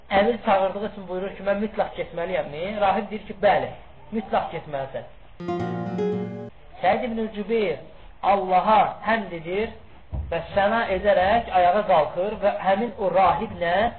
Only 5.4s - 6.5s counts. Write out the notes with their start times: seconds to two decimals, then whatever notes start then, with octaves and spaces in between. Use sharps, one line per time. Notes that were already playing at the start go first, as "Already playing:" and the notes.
Already playing: F3
5.48 F4
5.59 A#2 F#4
5.86 F#3
5.98 G#4
6.12 A#2